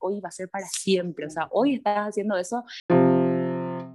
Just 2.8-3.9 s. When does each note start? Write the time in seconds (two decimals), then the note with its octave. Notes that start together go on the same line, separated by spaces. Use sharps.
2.90 C3 F3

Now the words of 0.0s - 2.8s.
hoy, va a ser para siempre, o sea, hoy estás haciendo eso,